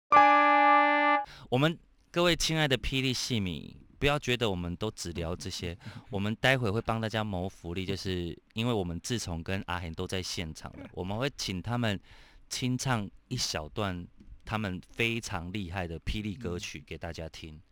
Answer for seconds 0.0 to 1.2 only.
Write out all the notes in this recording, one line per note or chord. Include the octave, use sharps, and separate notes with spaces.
D4 G#5 D6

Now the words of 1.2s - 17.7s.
我们各位亲爱的霹雳戏迷，不要觉得我们都只聊这些，我们待会会帮大家谋福利，就是因为我们自从跟阿 henn 都在现场了，我们会请他们 清唱一小段他们非常厉害的霹雳歌曲给大家听。